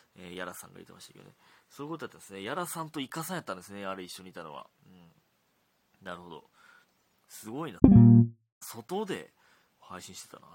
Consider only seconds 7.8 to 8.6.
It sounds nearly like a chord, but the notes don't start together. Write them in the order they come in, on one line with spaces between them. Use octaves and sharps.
C4 G3 A#3 A#2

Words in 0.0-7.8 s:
えー、ヤラさんが言ってましたけどね。そういうことだったんですね。ヤラさんとイカさんやったんですね。あれ一緒にいたのは。うん。なるほど。すごいな。